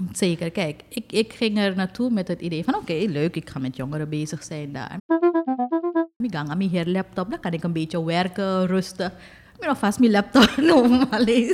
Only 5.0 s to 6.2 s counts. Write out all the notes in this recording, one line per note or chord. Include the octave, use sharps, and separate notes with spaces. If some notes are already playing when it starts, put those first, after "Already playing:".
E4
F4
E4
C4
B3
E4
F4
E4